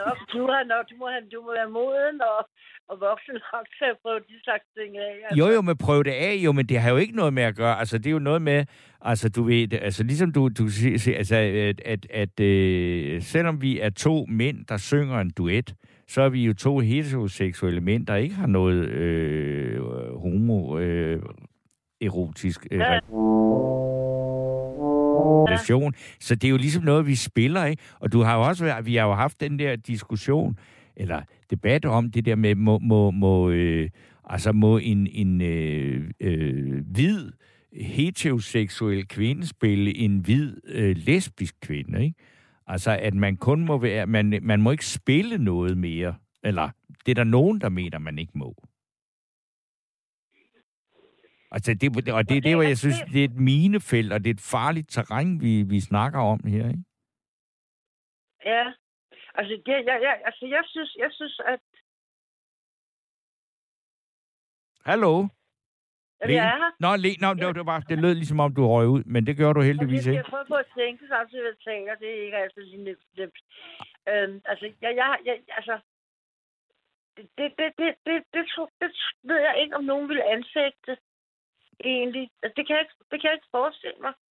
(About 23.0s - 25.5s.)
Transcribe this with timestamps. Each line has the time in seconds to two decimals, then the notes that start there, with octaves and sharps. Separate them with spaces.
23.10 A2
23.51 C3
24.75 D3
25.16 D#3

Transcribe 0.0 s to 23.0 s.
Nok, du, har nok, du, må have, du må være moden og, og voksen nok til at prøve de slags ting af. Altså. Jo, jo, men prøv det af, jo, men det har jo ikke noget med at gøre. Altså, det er jo noget med, altså, du ved, altså, ligesom du, du siger, altså, at, at, at øh, selvom vi er to mænd, der synger en duet, så er vi jo to heteroseksuelle mænd, der ikke har noget øh, homo... Øh, erotisk øh, ja, ja.